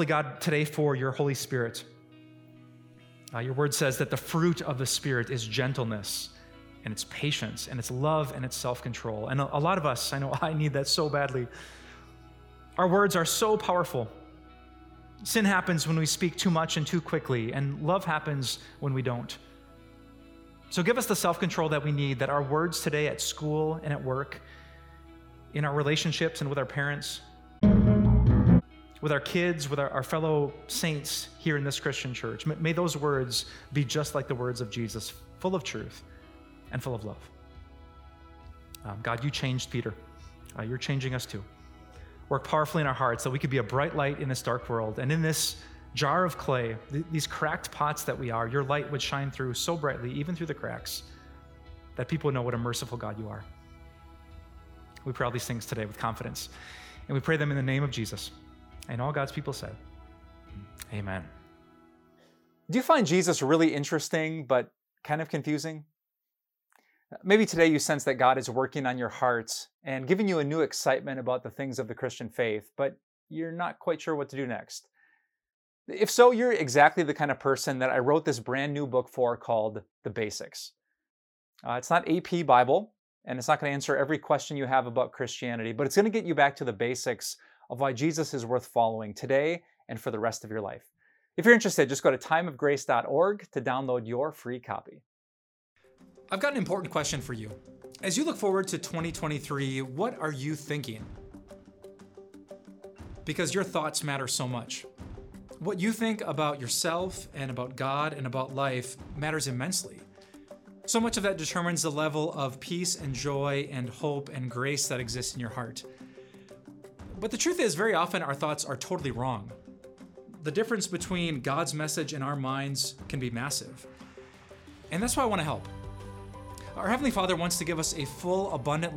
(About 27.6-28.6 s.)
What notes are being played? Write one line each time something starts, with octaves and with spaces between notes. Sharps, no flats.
D1 A1 F#2 G#3
A#2 G#3
A#1
C2 G#2 B2
A#2 F3 A3 B3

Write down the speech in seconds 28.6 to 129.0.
with our kids, with our, our fellow saints here in this Christian church, may those words be just like the words of Jesus, full of truth and full of love. Um, God, you changed Peter. Uh, you're changing us too. Work powerfully in our hearts that we could be a bright light in this dark world. And in this jar of clay, th- these cracked pots that we are, your light would shine through so brightly, even through the cracks, that people know what a merciful God you are. We pray all these things today with confidence. And we pray them in the name of Jesus. And all God's people said, Amen. Do you find Jesus really interesting, but kind of confusing? Maybe today you sense that God is working on your hearts and giving you a new excitement about the things of the Christian faith, but you're not quite sure what to do next. If so, you're exactly the kind of person that I wrote this brand new book for called The Basics. Uh, it's not AP Bible, and it's not going to answer every question you have about Christianity, but it's going to get you back to the basics of why Jesus is worth following today and for the rest of your life. If you're interested, just go to timeofgrace.org to download your free copy. I've got an important question for you. As you look forward to 2023, what are you thinking? Because your thoughts matter so much. What you think about yourself and about God and about life matters immensely. So much of that determines the level of peace and joy and hope and grace that exists in your heart. But the truth is, very often our thoughts are totally wrong. The difference between God's message and our minds can be massive. And that's why I want to help. Our Heavenly Father wants to give us a full, abundant